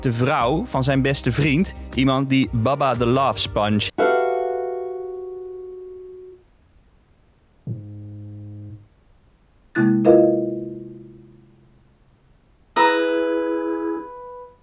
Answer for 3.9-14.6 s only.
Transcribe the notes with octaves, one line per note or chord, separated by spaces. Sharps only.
F#4 G4 A4 B4 E5 F5
G#2
C3 G#3 A#3 E4 F#6 A6
E4 F4 A#4 B4 D#5 F5
E4 G#4 B4 E5 A#5